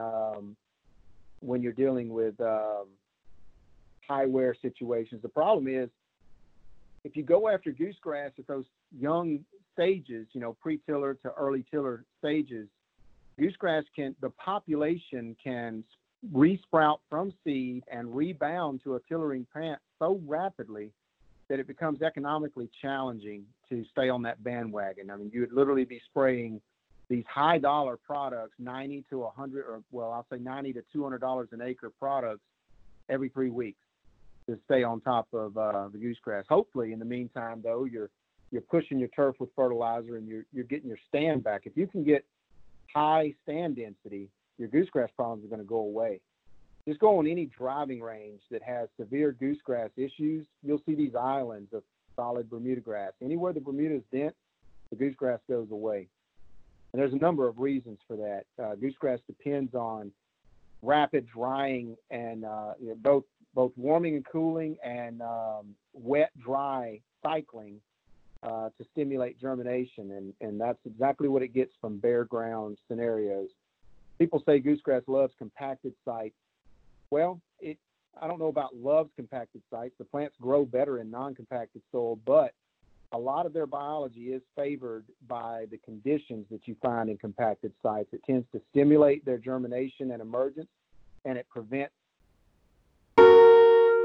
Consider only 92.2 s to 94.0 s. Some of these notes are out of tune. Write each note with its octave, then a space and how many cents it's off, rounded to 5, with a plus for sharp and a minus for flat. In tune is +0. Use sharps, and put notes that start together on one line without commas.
F#4 +0 A#4 -20